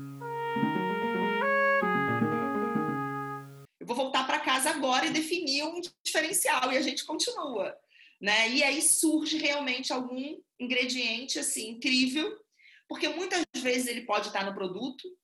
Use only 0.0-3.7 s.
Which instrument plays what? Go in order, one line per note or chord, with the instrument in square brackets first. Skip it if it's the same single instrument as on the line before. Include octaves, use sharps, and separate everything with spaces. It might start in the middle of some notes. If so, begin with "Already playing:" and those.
Already playing: [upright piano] C#3
[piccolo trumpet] A#4
[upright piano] C#3
D#3
F#3
G#3
A#3
F#3
G#3
[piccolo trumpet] C#5
[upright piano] F#3 [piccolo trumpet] G#4
[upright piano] C#3
A#2
[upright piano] D#3 [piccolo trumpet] G#4
[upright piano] A#3
C#4
G#3
A#3
D#3
C#3